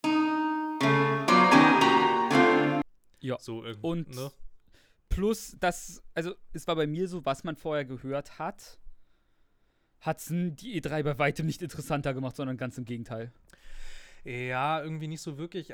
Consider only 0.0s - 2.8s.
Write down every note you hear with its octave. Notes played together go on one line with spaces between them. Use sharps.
D#4
C#3 A3
F#3 B3 F4 C5 D5
D#3 B3 C#4 G4 G#5 A#5
A#2 F#4 G4 A#5
D3 A3 C4 F4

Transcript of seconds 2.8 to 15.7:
Ja. So irgendwie, Und ne? Plus, das, also es war bei mir so, was man vorher gehört hat, hat die E3 bei weitem nicht interessanter gemacht, sondern ganz im Gegenteil. Ja, irgendwie nicht so wirklich.